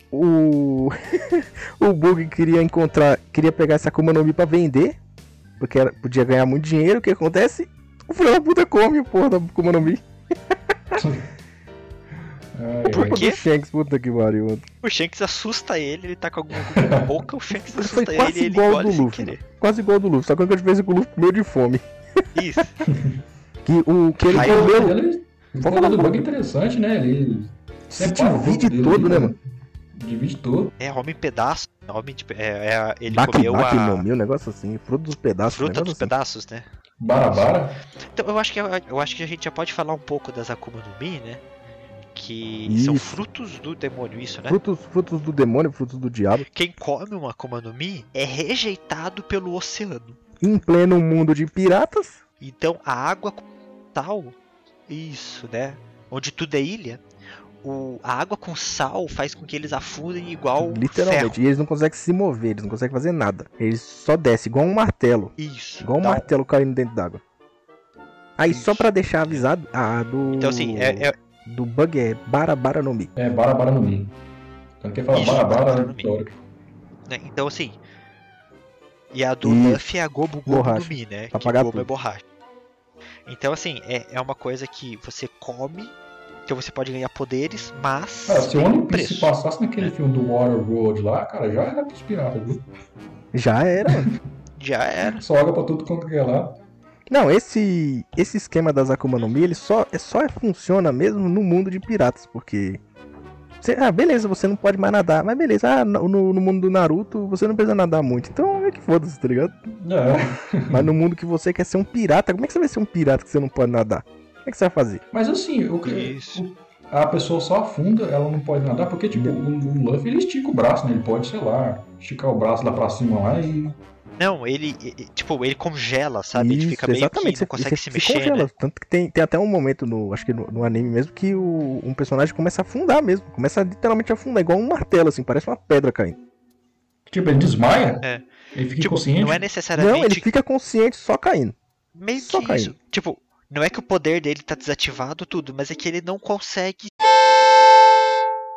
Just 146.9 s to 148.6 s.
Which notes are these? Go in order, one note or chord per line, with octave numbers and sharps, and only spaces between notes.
A4 C5